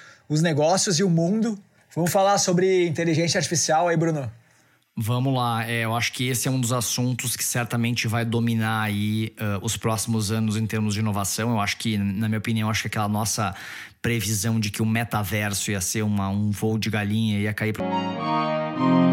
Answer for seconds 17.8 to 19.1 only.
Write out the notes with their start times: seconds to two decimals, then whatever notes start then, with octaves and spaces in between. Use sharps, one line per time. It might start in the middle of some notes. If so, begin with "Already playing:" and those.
Already playing: G#2 F#3 C#4
17.91 A#5
18.20 D#3 A#3 D#4 C#6
18.76 C3 F3 C4 D#4 C6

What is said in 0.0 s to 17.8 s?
os negócios e o mundo. Vamos falar sobre inteligência artificial aí, Bruno. Vamos lá, é, eu acho que esse é um dos assuntos que certamente vai dominar aí uh, os próximos anos em termos de inovação. Eu acho que, na minha opinião, acho que aquela nossa previsão de que o metaverso ia ser uma, um voo de galinha ia cair para